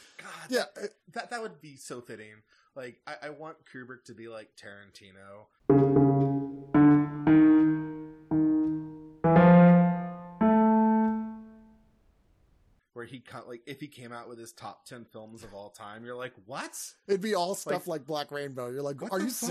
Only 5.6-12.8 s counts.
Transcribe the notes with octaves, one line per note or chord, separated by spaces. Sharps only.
C#3
C#3
D3
D#3
D#3
E3
F3
A3